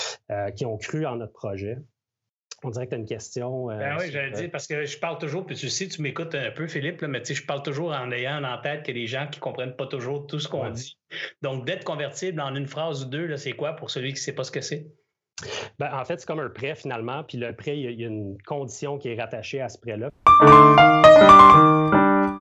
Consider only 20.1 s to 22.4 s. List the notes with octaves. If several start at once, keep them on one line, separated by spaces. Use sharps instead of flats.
D6
D3 A3 D#4
D6
C6
D#3 F5
D#5
D4
G3
D6
C6
D#3 D6
G3 D4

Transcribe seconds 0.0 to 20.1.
euh, qui ont cru en notre projet. On dirait que tu as une question. Ben oui, j'allais dire, parce que je parle toujours, puis tu sais, tu m'écoutes un peu, Philippe, là, mais tu sais, je parle toujours en ayant en tête que les gens qui ne comprennent pas toujours tout ce qu'on dit. Donc, d'être convertible en une phrase ou deux, c'est quoi pour celui qui ne sait pas ce que c'est? Ben, en fait, c'est comme un prêt finalement. Puis le prêt, il y, a, une condition qui est rattachée à ce prêt-là.